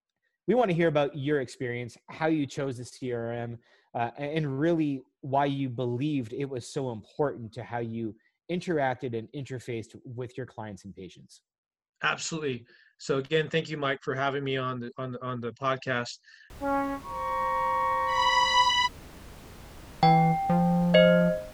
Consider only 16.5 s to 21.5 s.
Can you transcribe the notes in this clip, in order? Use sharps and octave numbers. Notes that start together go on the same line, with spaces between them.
C#4
C5 A#5 C#6
B5
E3 G5
F3
C5 D#5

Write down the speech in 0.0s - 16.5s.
we want to hear about your experience, how you chose the CRM, uh, and really why you believed it was so important to how you interacted and interfaced with your clients and patients. Absolutely. So again, thank you, Mike, for having me on the on the, on the podcast.